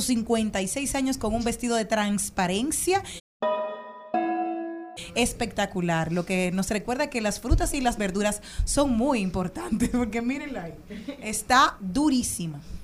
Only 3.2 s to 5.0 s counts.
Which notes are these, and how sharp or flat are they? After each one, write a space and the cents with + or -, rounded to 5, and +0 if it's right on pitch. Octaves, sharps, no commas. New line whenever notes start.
D#5 +0 B5 +0
E4 +20 F#5 -30